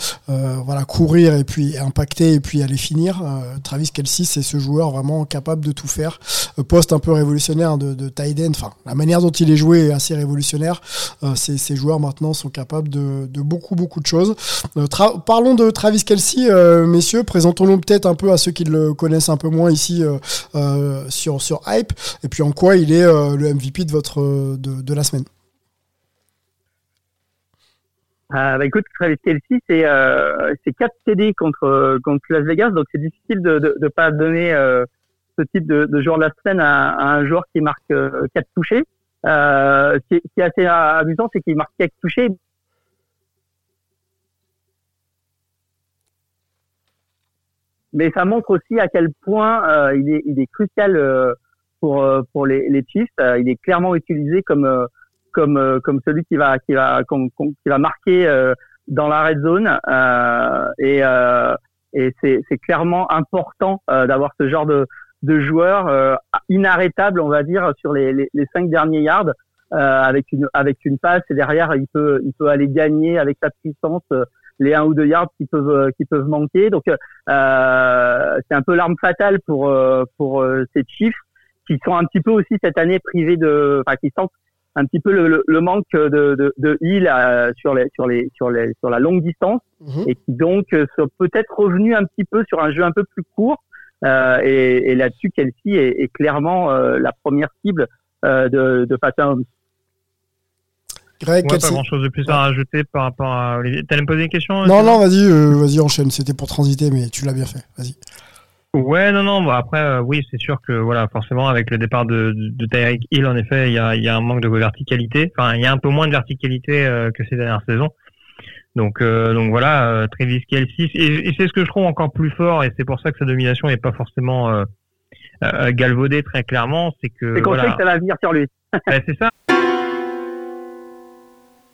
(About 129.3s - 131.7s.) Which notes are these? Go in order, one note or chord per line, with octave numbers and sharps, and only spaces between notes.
B3 C4 F4 F#4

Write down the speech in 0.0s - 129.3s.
voilà courir et puis impacter et puis aller finir. Travis Kelsey, c'est ce joueur vraiment capable de tout faire. poste un peu révolutionnaire de, de end. Enfin, la manière dont il est joué est assez révolutionnaire. ces, ces joueurs maintenant sont capables de, de beaucoup beaucoup de choses. parlons de Travis Kelsey, messieurs. Présentons-le peut-être un peu à ceux qui le connaissent un peu moins ici sur sur Hype. Et puis en quoi il est le MVP de votre de, de la semaine euh, bah écoute, Travis Kelsey, c'est euh, 4 TD contre contre Las Vegas, donc c'est difficile de, de pas donner euh, ce type de, de joueur de la semaine à, un joueur qui marque 4 euh, touchés. Euh, ce, qui, est assez amusant, c'est qu'il marque 4 touchés. Mais ça montre aussi à quel point euh, il, est, il est crucial pour pour les, les Chiefs. il est clairement utilisé comme comme euh, comme celui qui va qui va qui va marquer euh, dans la red zone euh, et et c'est clairement important d'avoir ce genre de de joueur inarrêtable on va dire sur les les, cinq derniers yards avec une avec une passe et derrière il peut il peut aller gagner avec sa puissance les un ou deux yards qui peuvent qui peuvent manquer donc euh, c'est un peu l'arme fatale pour pour ces Chiefs qui sont un petit peu aussi cette année privés de enfin qui sentent un petit peu le, le manque de, de, de Hill sur les sur les sur les sur la longue distance Mhm. et qui donc euh, sont peut-être revenus un petit peu sur un jeu un peu plus court. Euh, et, et là-dessus, Kelsey est, est clairement euh, la première cible euh, de, de Pat Mahomes. Greg, Ouais, pas grand chose de plus à rajouter par rapport à Olivier. T'allais me poser une question Non, non, vas-y, euh, vas-y, enchaîne. C'était pour transiter, mais tu l'as bien fait. Vas-y. Ouais, non, non. Bah après, euh, oui, c'est sûr que voilà, forcément, avec le départ de, de, de Tyreek Hill, en effet, il y a, il y a un manque de verticalité. Enfin, il y a un peu moins de verticalité euh, que ces dernières saisons. Donc, euh, donc voilà, euh, Travis Kelsey, et, et c'est ce que je trouve encore plus fort, et c'est pour ça que sa domination n'est pas forcément euh, euh, galvaudée très clairement, c'est que C'est qu'on sait que ça va venir sur lui. Ouais, c'est ça.